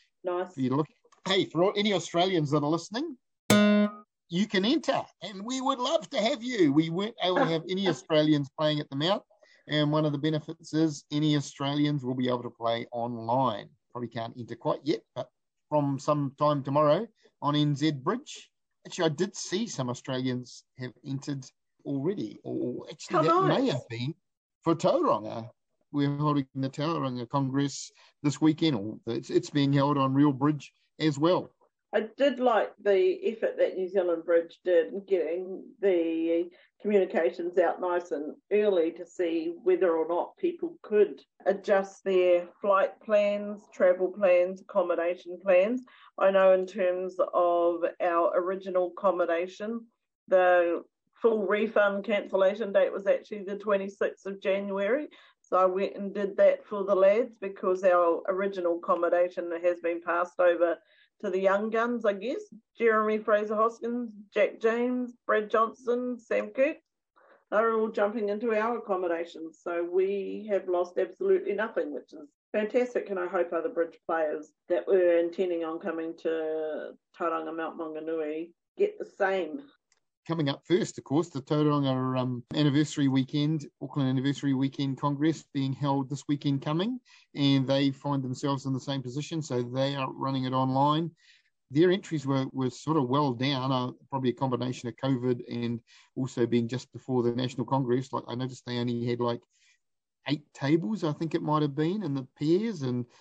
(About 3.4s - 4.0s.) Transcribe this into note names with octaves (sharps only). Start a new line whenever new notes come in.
G#3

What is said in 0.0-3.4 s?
Nice. For you to look. Hey, for all, any Australians that are listening,